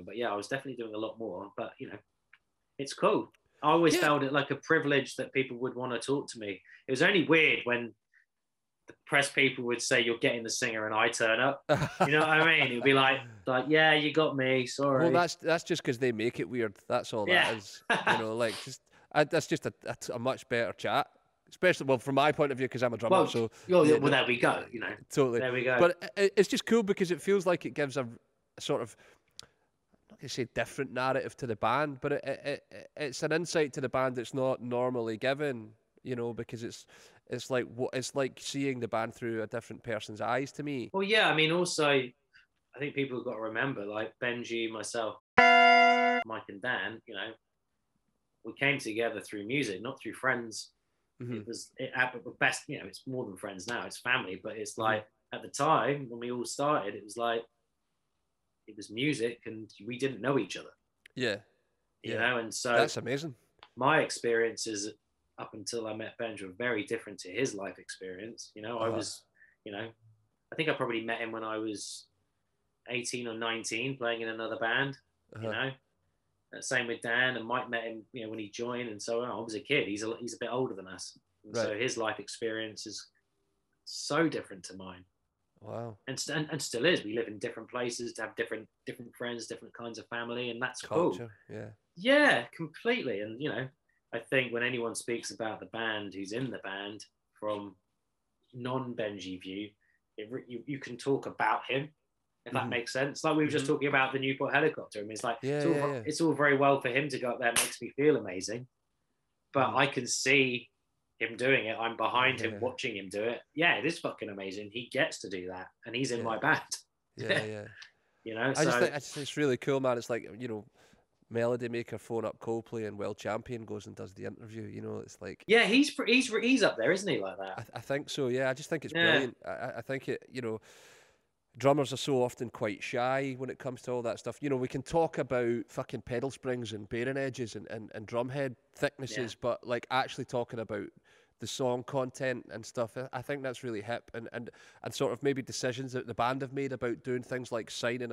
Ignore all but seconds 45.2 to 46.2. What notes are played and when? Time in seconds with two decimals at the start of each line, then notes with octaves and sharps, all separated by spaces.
45.38 B3 F5